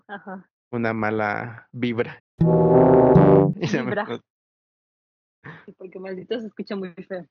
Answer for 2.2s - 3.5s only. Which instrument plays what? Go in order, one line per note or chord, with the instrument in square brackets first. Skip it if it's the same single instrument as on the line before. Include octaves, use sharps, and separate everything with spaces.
[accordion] D#2 B2 [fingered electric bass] E3
[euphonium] C3
[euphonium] G2 [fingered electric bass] D3 F3 G3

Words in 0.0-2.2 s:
Ajá. Una mala vibra.